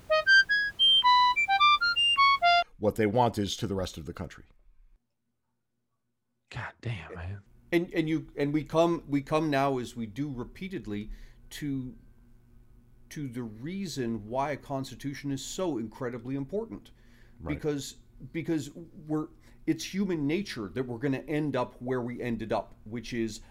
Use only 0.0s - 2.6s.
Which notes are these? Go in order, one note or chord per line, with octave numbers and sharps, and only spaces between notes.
D#5
G6
G#6
G7
B5
D7
G5
D6
F6
F7
C#6
F5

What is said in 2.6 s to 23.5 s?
what they want is to the rest of the country. God damn, man. And and you and we come we come now as we do repeatedly to to the reason why a constitution is so incredibly important. Right. Because because we're it's human nature that we're going to end up where we ended up, which is